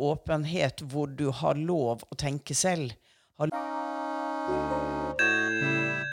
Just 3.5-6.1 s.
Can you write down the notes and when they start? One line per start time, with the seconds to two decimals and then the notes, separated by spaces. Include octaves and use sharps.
3.52 C#4 D#4 F5 A#5 D6
4.48 D2 F#4 C#5 D#5
4.70 C5 D5 A#5
5.19 A2 F#4 D#5 G6 G#6 E7
5.61 C#3 G3 E4 D5 E5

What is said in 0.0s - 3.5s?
åpenhet hvor du har lov å tenke selv, har